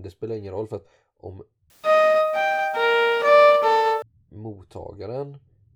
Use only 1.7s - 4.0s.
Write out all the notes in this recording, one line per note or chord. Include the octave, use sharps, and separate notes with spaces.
D#5
G5
A#4
D5
A4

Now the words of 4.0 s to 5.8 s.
mottagaren